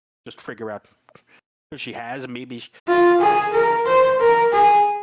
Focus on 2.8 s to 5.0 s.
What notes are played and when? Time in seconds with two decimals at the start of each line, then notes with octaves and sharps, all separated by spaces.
2.88 F4
3.21 G#4
3.53 A#4
3.86 C5
4.20 A#4
4.53 G#4